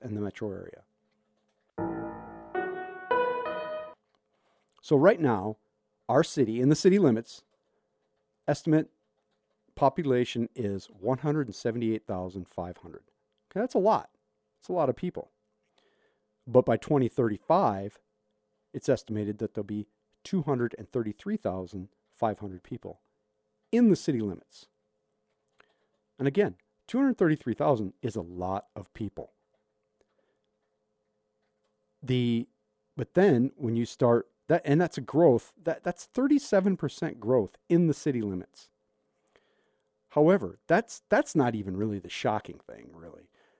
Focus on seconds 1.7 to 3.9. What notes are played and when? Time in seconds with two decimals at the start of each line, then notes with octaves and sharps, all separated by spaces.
1.78 A1
2.55 F#4
3.11 B4
3.45 D#5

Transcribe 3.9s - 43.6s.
So right now, our city in the city limits estimate population is 178,500. Okay, that's a lot. It's a lot of people. But by 2035, it's estimated that there'll be 233,500 people in the city limits. And again, 233,000 is a lot of people. The but then when you start that and that's a growth that that's 37% growth in the city limits. However, that's that's not even really the shocking thing really.